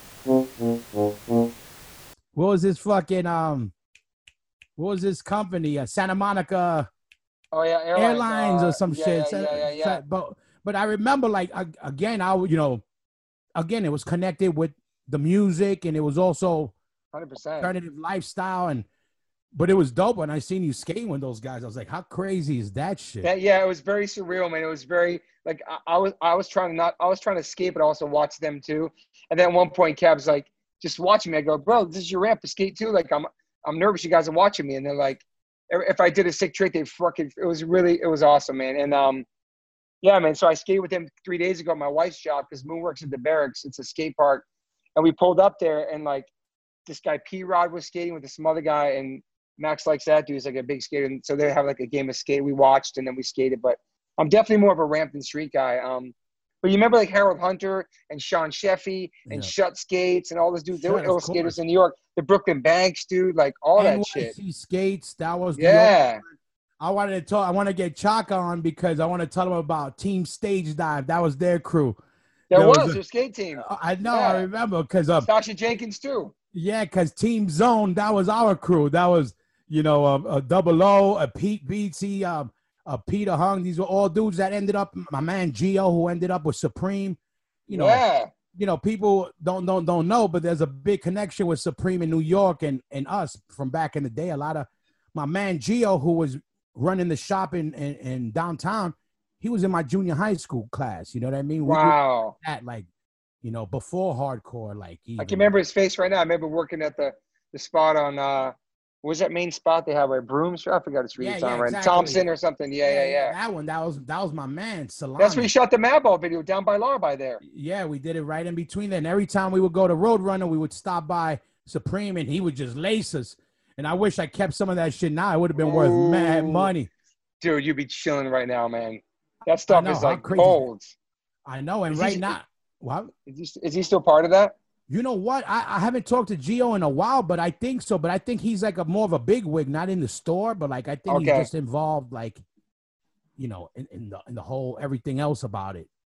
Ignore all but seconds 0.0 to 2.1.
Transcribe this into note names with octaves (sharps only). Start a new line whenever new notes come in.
C3
A#2
G#2
A#2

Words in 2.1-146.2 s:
what was this fucking um, what was this company? Uh, Santa Monica Oh, yeah. Airlines, Airlines uh, or some yeah, shit. Yeah, yeah, yeah. But but I remember like again, I you know, again it was connected with the music and it was also 100%. alternative lifestyle and but it was dope when I seen you skating with those guys. I was like, how crazy is that shit? That, yeah, it was very surreal, man. It was very like I, I was I was trying to not I was trying to skate, but also watch them too. And then at one point, Cab's like just watching me. I go, bro, this is your ramp to skate too. Like I'm I'm nervous. You guys are watching me, and they're like, if if I did a sick trick, they fucking. It was really it was awesome, man. And um, yeah, man. So I skated with them three days ago at my wife's job because Moon works at the Berrics. It's a skate park, and we pulled up there, and like this guy P Rod was skating with this other guy, and Max likes that dude. He's like a big skater, and so they have like a game of skate. We watched, and then we skated. But I'm definitely more of a ramp than street guy. Um, but you remember like Harold Hunter and Sean Sheffey and Yeah. Shut Skates and all those dudes. They Sure, were ill skaters in New York. The Brooklyn Banks, dude, like all that NYC shit. skates. That was Yeah. I wanted to talk. I want to get Chaka on because I want to tell them about Team Stage Dive. That was their crew. There There was, was a- their skate team. I know. I remember because uh, Sasha Jenkins too. Yeah, because Team Zone that was our crew. That was you know a, a Double O, a Pete BT, um, a Peter Hung. These were all dudes that ended up. My man Gio, who ended up with Supreme. You know, yeah. you know, people don't don't don't know, but there's a big connection with Supreme in New York and and us from back in the day. A lot of my man Gio, who was running the shop in in, in downtown, he was in my junior high school class. You know what I mean? We Wow. at like, you know, before hardcore. Like, I can remember his face right now. I remember working at the, the spot on uh what was that main spot they have where Brooms? I forgot his street Yeah, it's yeah, right. exactly. Thompson or something. Yeah, yeah, yeah. That one, that was that was my man. Salami. That's where he shot the Madball video down by Law by there. Yeah, we did it right in between there. And every time we would go to Roadrunner, we would stop by Supreme and he would just lace us. And I wish I kept some of that shit now. It would have been worth mad money. Dude, you'd be chilling right now, man. That stuff know, is like gold. I know. And right now, well, Is he, is he still part of that? you know what? I, I haven't talked to Gio in a while, but I think so. But I think he's like a more of a big wig, not in the store, but like I think Okay. he's just involved, like, you know, in, in the in the whole everything else about it.